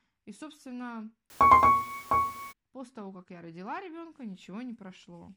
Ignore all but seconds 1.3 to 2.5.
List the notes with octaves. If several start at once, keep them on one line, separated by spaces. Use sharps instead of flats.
C#6
C6
C#6
C#6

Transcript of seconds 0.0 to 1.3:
И, собственно,